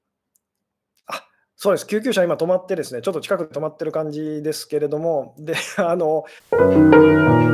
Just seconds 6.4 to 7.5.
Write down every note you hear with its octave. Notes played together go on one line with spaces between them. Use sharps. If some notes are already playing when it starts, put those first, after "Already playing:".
A#4
F#2 B4
D#3
D#3 A#4
D#3
A#2